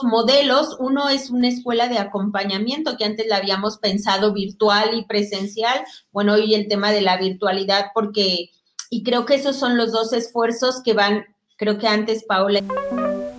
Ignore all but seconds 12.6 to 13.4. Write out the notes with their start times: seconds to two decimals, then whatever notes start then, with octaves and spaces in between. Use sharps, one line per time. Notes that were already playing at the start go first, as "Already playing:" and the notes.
Already playing: G3
12.70 C5
12.77 C#5
12.91 B3
12.98 D#5
13.05 D5